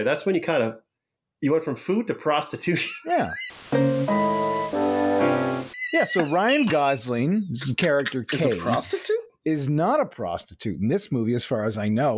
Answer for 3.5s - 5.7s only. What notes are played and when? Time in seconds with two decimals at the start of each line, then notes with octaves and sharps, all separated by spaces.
3.72 C#3 A#3 C#4 C5
4.08 A2 D#3 G#3 D#5 B5
4.73 G2 B3 D4 A4
5.19 C3 A3 C4 C#4 F4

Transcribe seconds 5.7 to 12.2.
Yeah. So Ryan Gosling, this is character Is a prostitute? Is not a prostitute in this movie, as far as I know.